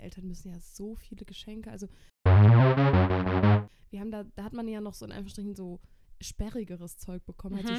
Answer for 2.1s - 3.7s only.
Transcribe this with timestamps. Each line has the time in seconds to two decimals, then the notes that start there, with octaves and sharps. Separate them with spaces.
2.25 F#2
2.36 G#2
2.48 A#2
2.60 C3
2.77 C#3
2.93 F#2
3.10 F#2
3.26 F#2
3.43 G#2